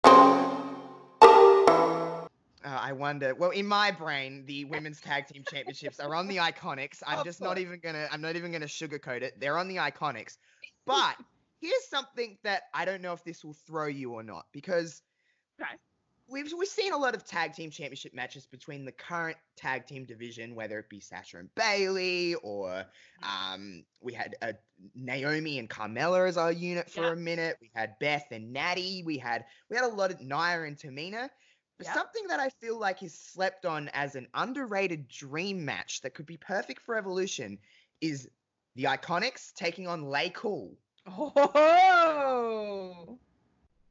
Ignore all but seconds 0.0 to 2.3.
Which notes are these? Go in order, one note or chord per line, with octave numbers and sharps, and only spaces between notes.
C#3 F#3 C4
G4 A#4 A5
E3